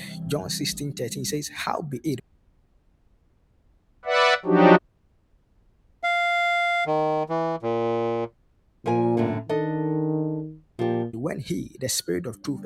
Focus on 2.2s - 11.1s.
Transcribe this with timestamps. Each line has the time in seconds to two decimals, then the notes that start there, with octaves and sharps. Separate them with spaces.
4.05 B4 D5 E5 F#5
4.45 F3 F#3 D4 D#4 F#4 G4
6.03 F5
6.86 D#3
7.29 E3
7.62 A#2
8.86 A#2 F3 A#4 G#5
9.17 F#2 A2 D3
9.49 D#3 D4 A4 D#5
10.79 A#2 F3 G4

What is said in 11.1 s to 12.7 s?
when he, the Spirit of truth,